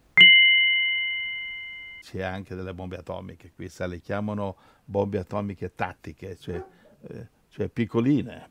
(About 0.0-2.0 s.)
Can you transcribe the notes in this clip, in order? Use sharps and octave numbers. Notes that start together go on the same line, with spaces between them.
C7 F#7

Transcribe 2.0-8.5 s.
c'è anche delle bombe atomiche, qui sa, le chiamano bombe atomiche tattiche, cioè, eh, cioè piccoline.